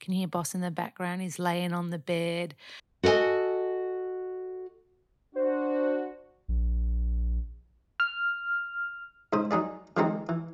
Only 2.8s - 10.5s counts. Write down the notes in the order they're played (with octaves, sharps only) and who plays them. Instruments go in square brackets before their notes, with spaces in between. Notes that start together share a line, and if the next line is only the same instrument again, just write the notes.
[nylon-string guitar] F#4 A4 A#4 D#5 G#5
[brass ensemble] D4 F#4 [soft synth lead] C5
[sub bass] A#1
[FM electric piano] F6
[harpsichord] G#2 C#3 C5 D#6
F#3 D#4 G#4 D5
D3 E3 F#3 G#3 C4 D#4
E3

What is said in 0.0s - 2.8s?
Can hear Boss in the background? He's laying on the bed,